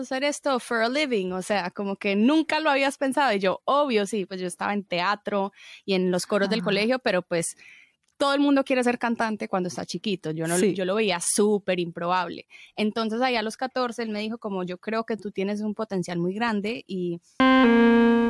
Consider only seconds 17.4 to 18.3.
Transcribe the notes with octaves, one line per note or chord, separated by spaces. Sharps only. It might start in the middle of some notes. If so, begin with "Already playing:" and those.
Already playing: C4
A#3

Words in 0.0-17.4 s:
hacer esto for a living, o sea, como que nunca lo habías pensado y yo, obvio, sí, pues yo estaba en teatro y en los coros del colegio, pero pues todo el mundo quiere ser cantante cuando está chiquito, yo no yo lo veía súper improbable. Entonces ahí a los 14 él me dijo como yo creo que tú tienes un potencial muy grande y